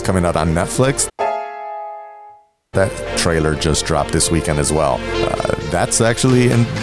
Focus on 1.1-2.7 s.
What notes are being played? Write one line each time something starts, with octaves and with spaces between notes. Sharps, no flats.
G#4 C#5 E5 F5 G#5 A5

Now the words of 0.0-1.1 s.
coming out on Netflix.